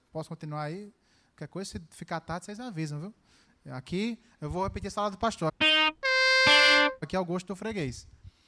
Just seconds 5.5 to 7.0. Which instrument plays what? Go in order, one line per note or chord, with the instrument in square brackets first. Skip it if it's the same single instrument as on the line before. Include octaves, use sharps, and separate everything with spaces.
[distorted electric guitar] D#4
[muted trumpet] C5
[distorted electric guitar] D4